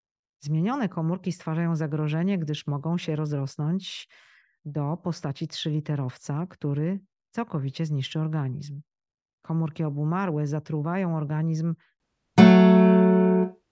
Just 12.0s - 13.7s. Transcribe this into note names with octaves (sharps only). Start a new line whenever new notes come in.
F#3 A3